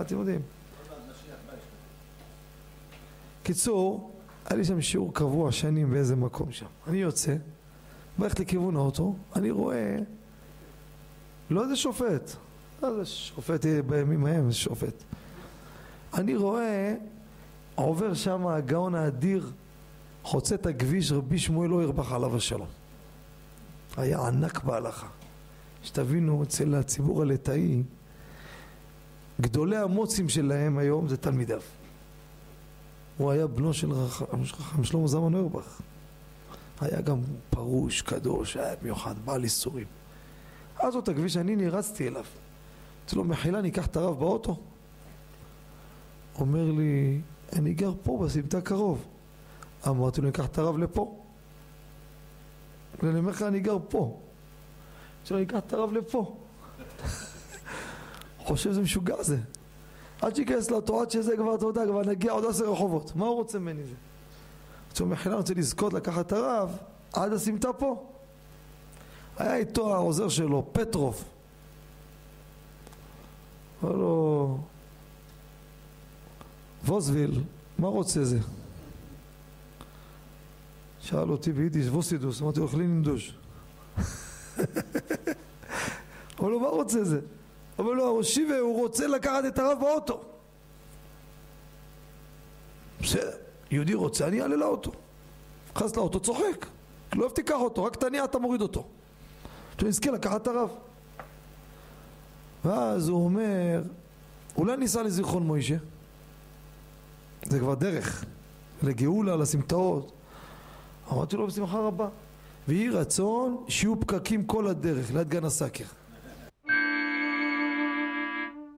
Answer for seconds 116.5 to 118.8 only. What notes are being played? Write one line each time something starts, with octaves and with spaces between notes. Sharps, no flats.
A#3 D4 E4 G6 C#7